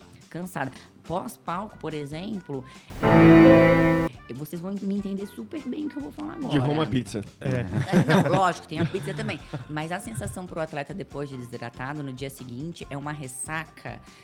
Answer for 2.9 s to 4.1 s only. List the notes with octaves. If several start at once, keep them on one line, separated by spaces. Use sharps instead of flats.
D2 A2 E3 A3
C4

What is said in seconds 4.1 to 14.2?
vocês vão me entender super bem o que eu vou falar agora. De Roma Pizza. É, Não, lógico, tem a pizza também. Mas a sensação pro atleta depois de desidratado no dia seguinte é uma ressaca